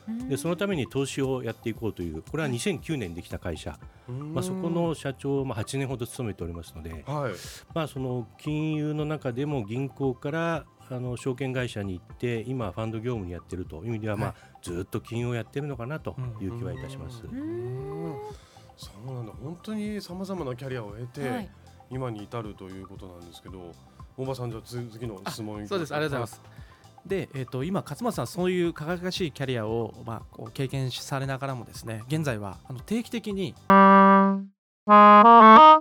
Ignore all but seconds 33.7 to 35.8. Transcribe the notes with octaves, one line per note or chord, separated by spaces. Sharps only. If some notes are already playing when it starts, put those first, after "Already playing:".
Already playing: G3
G#3
A#3
A3
D#4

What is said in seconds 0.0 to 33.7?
でそのために投資をやっていこうというこれは2009年できた会社、まあ、そこの社長をまあ8年ほど務めておりますので、はい、まあ、その金融の中でも銀行からあの証券会社に行って今ファンド業務にやってるという意味では、まあ、ずっと金融をやってるのかなという気はいたします。そうなんだ。本当にさまざまなキャリアを経て、はい、今に至るということなんですけど大場さんじゃあ次の質問そうです。ありがとうございます。で、えー、と今、勝俣さん、そういう輝かしいキャリアを、まあ、こう経験されながらもですね現在はあの定期的に、